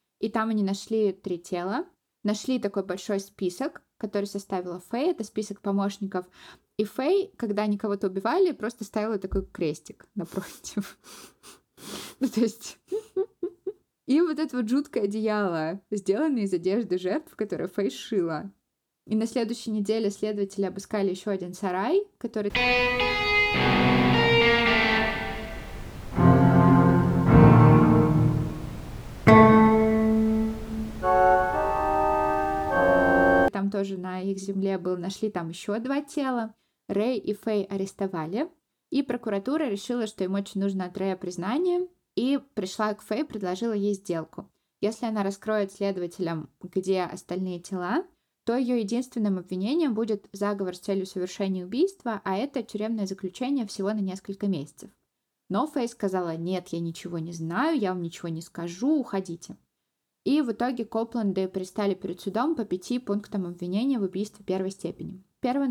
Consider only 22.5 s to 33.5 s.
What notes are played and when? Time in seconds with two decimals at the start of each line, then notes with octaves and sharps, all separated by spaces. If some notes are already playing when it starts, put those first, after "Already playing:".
22.56 B3 B4
23.00 G#4
23.54 C2 B2
24.14 A#4
24.42 A#3
24.67 A3 G4
26.15 F#2 C3 F3
27.25 A#1 D#2 A#2 D3 D#3 A3
29.28 A3
31.03 F#4 A4 C#5 F#6
31.53 D#4 G4 A5
32.71 F#2 F3 C4 C#5 G6